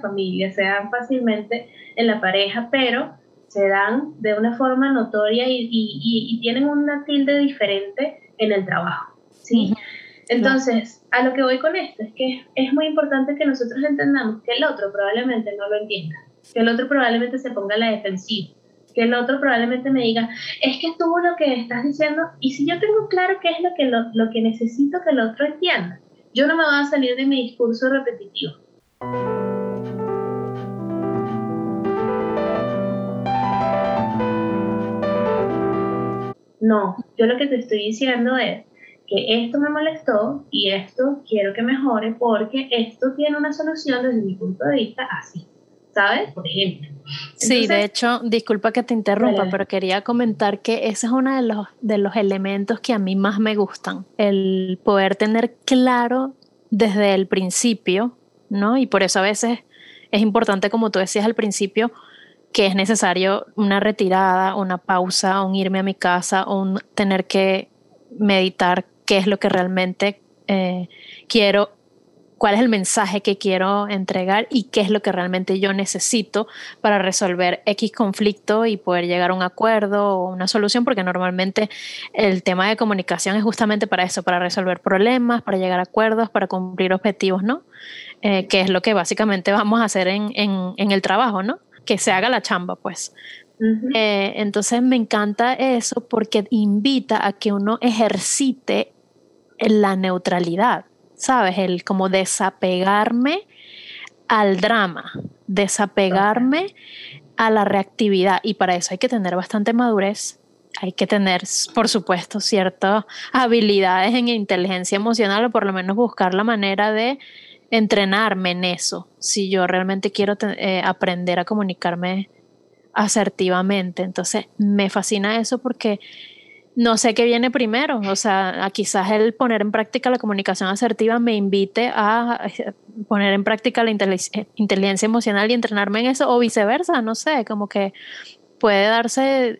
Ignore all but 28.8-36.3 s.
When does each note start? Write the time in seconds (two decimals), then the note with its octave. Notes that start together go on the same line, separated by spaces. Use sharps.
29.01 B2 B5
29.13 B4
29.20 G3
29.26 A4
29.37 G3
29.55 B2
29.72 B2
29.90 G3
29.99 A4
30.07 G3 G4
30.25 B2
30.42 B2
30.61 G3
30.78 G3 E4
30.90 E4
30.96 B2
31.02 G4
31.14 A2 G4
31.31 A2
31.49 E3
31.66 G3
31.85 A2 G4
31.97 A4
32.02 A2
32.08 B4
32.20 E3 B4
32.29 A4
32.37 G3 D5
32.46 E5
32.55 B2 D5
32.73 G3
32.91 G3
33.08 B2
33.26 B2 G5
33.34 A5
33.43 G3 B5
33.52 G5
33.61 G3 E5
33.73 D5
33.79 B2
33.84 G5
33.96 A2 A5
34.14 A2
34.19 B4
34.31 E3
34.49 G3
34.67 A2
34.85 G3
35.02 G3 D5
35.15 B4
35.20 A2
35.26 A4
35.38 B2 G4
35.50 E4
35.55 G3
35.61 G4
35.73 G3 G4
35.91 B2
36.08 B2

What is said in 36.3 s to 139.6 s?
No, yo lo que te estoy diciendo es que esto me molestó y esto quiero que mejore porque esto tiene una solución desde mi punto de vista así, ¿sabes? Por ejemplo. sí, de hecho, disculpa que te interrumpa, pero quería comentar que ese es uno de los, de los elementos que a mí más me gustan, el poder tener claro desde el principio, ¿no? Y por eso a veces es importante, como tú decías al principio, que es necesario una retirada, una pausa, un irme a mi casa, un tener que meditar qué es lo que realmente eh, quiero cuál es el mensaje que quiero entregar y qué es lo que realmente yo necesito para resolver X conflicto y poder llegar a un acuerdo o una solución, porque normalmente el tema de comunicación es justamente para eso, para resolver problemas, para llegar a acuerdos, para cumplir objetivos, ¿no? Eh, que es lo que básicamente vamos a hacer en, el trabajo, ¿no? Que se haga la chamba, pues. Eh, entonces me encanta eso porque invita a que uno ejercite la neutralidad ¿sabes? El como desapegarme al drama, desapegarme a la reactividad y para eso hay que tener bastante madurez, hay que tener, por supuesto, ciertas habilidades en inteligencia emocional o por lo menos buscar la manera de entrenarme en eso, si yo realmente quiero eh, aprender a comunicarme asertivamente. Entonces, me fascina eso porque no sé qué viene primero. O sea, quizás el poner en práctica la comunicación asertiva me invite a eh, poner en práctica la inteligencia emocional y entrenarme en eso, o viceversa, no sé, como que puede darse